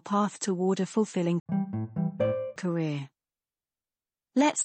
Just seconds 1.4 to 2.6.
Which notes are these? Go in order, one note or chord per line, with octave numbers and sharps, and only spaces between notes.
E3 G3
A2
E3 G3
A2 C5 D5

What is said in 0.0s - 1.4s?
path toward a fulfilling